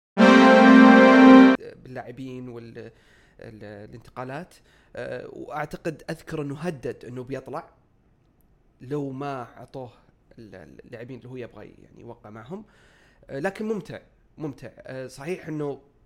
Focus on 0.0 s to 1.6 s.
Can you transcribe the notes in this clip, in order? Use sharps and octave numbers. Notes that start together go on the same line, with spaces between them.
G3 A3 A#3 C4 C5 G5